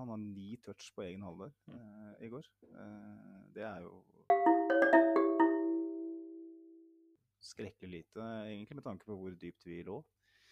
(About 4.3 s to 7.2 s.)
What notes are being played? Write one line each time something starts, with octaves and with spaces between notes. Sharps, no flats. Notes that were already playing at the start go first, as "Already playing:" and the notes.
Already playing: G4 F5
E4
C#5
D5
E4 E5
G4
E4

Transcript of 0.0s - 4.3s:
Han har ni touch på egen halvdel eh, i går. Eh, det er jo